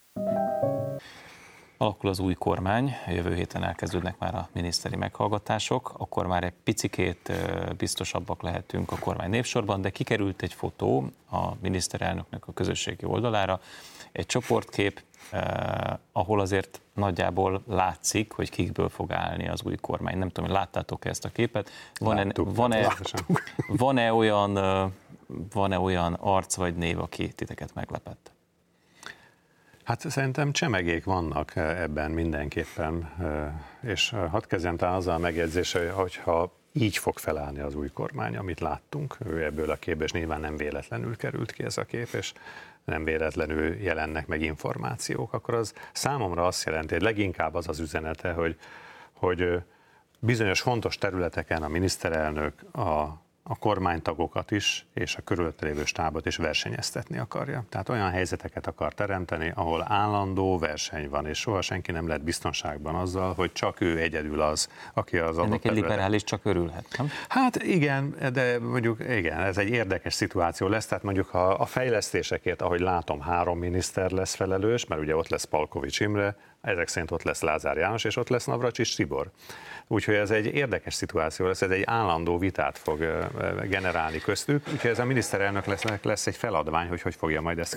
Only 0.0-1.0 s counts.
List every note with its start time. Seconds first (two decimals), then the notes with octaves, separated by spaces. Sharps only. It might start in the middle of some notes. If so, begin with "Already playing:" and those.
0.16 G3 D#5
0.27 G3 E5
0.36 G5
0.47 G3 D#5
0.62 C#3 C#5
0.78 C#3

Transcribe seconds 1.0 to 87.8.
Alakul az új kormány, jövő héten elkezdődnek már a miniszteri meghallgatások, akkor már egy picikét biztosabbak lehetünk a kormány névsorban, de kikerült egy fotó a miniszterelnöknek a közösségi oldalára, egy csoportkép, ahol azért nagyjából látszik, hogy kikből fog állni az új kormány. Nem tudom, hogy láttátok-e ezt a képet. Van-e, van-e, van-e, olyan, van-e olyan arc vagy név, aki titeket meglepett? Hát szerintem csemegék vannak ebben mindenképpen, és hadd kezdjem talán azzal a megjegyzéssel, hogyha így fog felállni az új kormány, amit láttunk. Ő ebből a képből, és nyilván nem véletlenül került ki ez a kép, és nem véletlenül jelennek meg információk, akkor az számomra azt jelenti, hogy leginkább az az üzenete, hogy, hogy bizonyos fontos területeken a miniszterelnök, a a kormánytagokat is, és a körülötte lévő stábot is versenyeztetni akarja. Tehát olyan helyzeteket akar teremteni, ahol állandó verseny van, és soha senki nem lehet biztonságban azzal, hogy csak ő egyedül az, aki az adott Ennek egy liberális csak örülhet, nem? Hát igen, de mondjuk igen, ez egy érdekes szituáció lesz, tehát mondjuk ha a fejlesztésekért, ahogy látom, három miniszter lesz felelős, mert ugye ott lesz Palkovics Imre, ezek szerint ott lesz Lázár János, és ott lesz Navracsis Tibor. Úgyhogy ez egy érdekes szituáció lesz, ez egy állandó vitát fog generálni köztük, úgyhogy ez a miniszterelnök lesz, lesz egy feladvány, hogy hogy fogja majd ezt